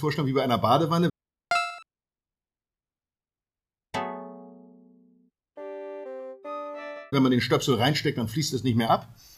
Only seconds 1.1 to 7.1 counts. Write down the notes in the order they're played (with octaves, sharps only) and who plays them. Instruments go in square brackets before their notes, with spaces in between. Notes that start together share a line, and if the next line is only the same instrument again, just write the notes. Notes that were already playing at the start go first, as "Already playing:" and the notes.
[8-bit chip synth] F5 E6
[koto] F#3 A3 B3 G#4 A4
[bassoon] D4 [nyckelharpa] G4
[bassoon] C4
[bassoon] D4 [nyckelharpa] D#6
[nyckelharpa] D5 E5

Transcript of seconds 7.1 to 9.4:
Wenn man den Stöpsel reinsteckt, dann fließt es nicht mehr ab.